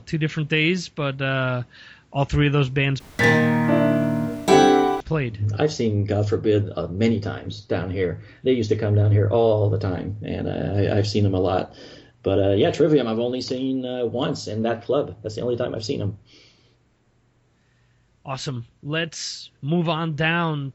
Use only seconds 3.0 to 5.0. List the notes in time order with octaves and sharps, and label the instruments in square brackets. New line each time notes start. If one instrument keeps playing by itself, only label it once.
[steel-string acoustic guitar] A#2 D#3 [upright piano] A6 B6
[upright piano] D4 E4
[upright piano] D3 C4 A4 [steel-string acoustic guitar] E4 G4 F#5